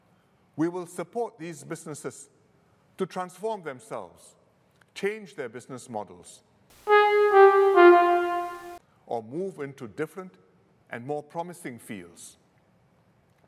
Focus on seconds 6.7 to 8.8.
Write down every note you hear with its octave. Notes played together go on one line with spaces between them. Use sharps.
G#4
G4
F4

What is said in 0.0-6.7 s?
We will support these businesses to transform themselves, change their business models,